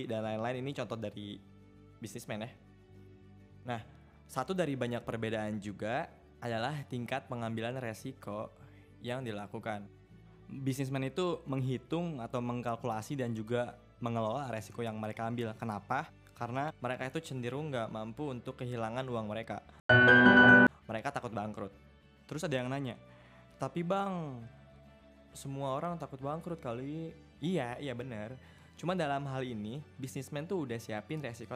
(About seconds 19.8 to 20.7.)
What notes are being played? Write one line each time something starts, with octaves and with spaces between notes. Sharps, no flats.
B2 F#6
B3 G6
G3 F#6
F#6
B2
F#6